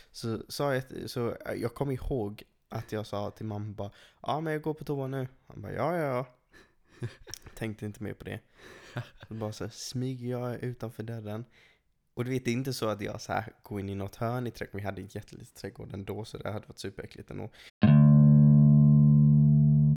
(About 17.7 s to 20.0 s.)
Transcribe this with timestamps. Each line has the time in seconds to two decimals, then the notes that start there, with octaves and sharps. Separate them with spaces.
17.83 D2 G#2